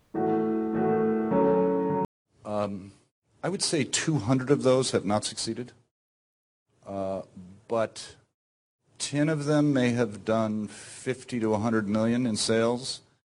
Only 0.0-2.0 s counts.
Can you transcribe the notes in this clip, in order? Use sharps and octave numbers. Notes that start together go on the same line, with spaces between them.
A2 E3 A3 F#4
A2 E3 A3 F#4
F#3 C#4 A4
F#3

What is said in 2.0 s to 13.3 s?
Um, I would say 200 of those have not succeeded, uh, but 10 of them may have done 50 to 100 million in sales.